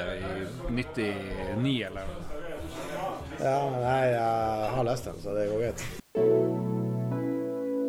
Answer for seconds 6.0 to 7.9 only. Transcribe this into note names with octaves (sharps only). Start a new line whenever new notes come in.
B2 F#3 A3 E4 A4
A3 C#4 E4 B4